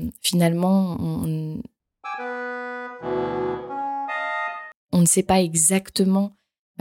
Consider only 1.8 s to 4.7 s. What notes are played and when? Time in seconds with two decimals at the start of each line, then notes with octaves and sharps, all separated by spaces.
2.04 G5 G#5 D6 E6
2.19 B3 B4
3.01 D2 B2 E3
3.69 C#4
4.08 D#5 F5 A5 D#6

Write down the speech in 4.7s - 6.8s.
on, ne sait pas exactement